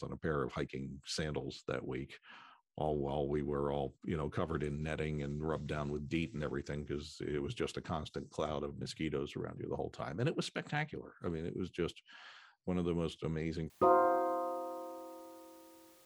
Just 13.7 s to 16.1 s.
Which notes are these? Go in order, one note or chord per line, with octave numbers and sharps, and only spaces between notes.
E4 F#4 C5 F5 A#5 D#6